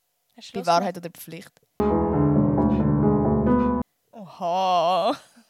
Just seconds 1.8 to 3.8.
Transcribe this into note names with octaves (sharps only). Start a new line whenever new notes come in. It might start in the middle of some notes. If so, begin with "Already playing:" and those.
Already playing: D2 G#3
E2
D3
E1
D2
D3
G#3
D2
B3